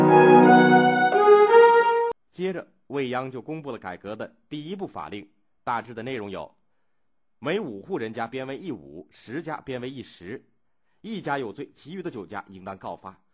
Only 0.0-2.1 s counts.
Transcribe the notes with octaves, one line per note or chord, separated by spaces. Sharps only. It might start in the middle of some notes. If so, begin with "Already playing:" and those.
Already playing: D#3 F#3 B3
G#5
F#5
G#4
A#4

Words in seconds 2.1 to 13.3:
接着，未央就公布了改革的第一部法令，大致的内容有：每五户人家编为一五，十家编为一十，一家有罪，其余的九家应当告发。